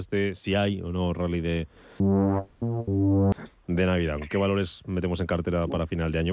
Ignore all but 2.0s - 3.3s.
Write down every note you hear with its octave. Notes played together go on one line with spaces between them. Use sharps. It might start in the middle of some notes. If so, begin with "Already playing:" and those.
Already playing: G2
A#2
G2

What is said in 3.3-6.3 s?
de Navidad. ¿Qué valores metemos en cartera para final de año?